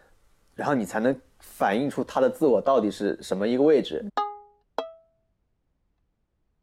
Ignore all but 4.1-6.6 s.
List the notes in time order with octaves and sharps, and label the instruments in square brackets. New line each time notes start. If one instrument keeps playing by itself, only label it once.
[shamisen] G#4
E5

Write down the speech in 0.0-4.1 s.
然后你才能反映出他的自我到底是什么一个位置。